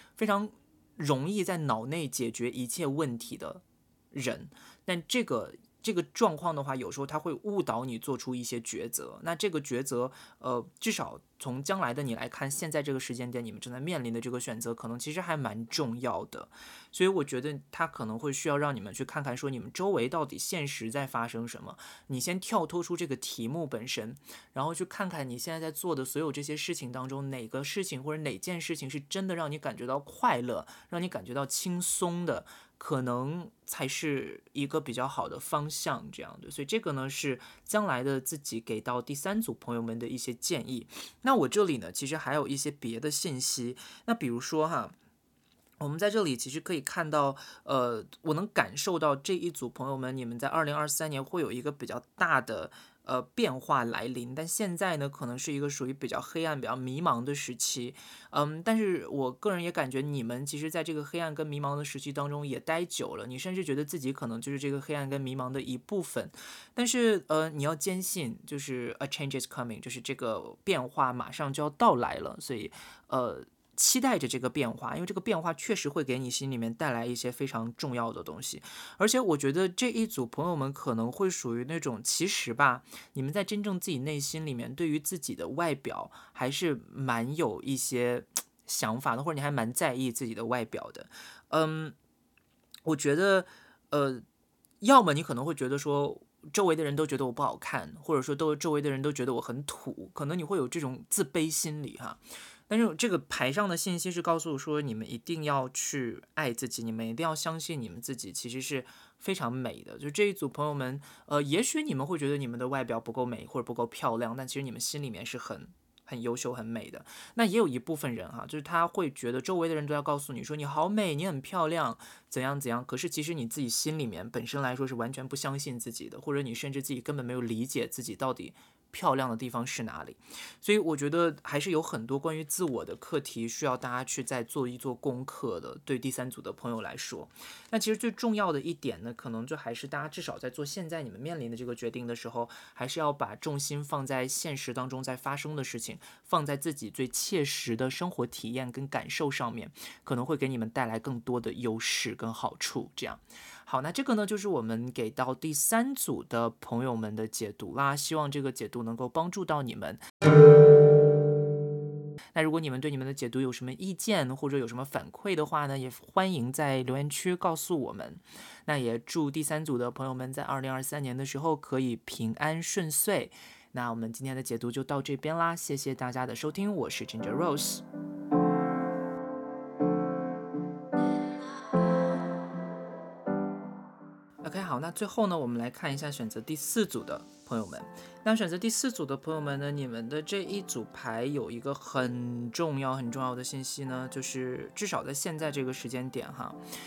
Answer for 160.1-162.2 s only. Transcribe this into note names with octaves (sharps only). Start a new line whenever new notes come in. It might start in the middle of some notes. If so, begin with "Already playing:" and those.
D3 D#3 G3